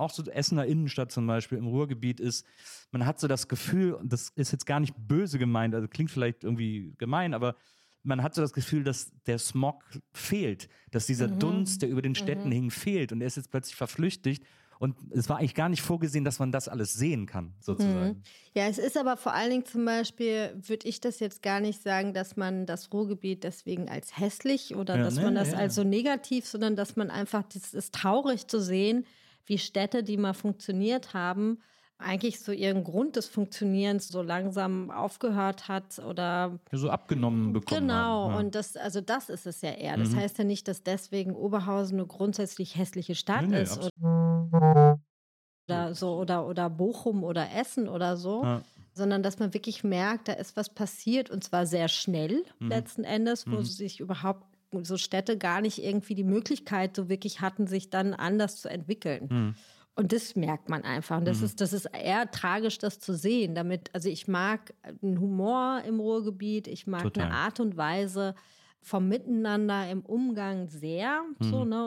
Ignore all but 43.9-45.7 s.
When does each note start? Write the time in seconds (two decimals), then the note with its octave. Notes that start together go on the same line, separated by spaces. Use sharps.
43.99 E3
44.53 E3
44.60 D#3
44.74 D3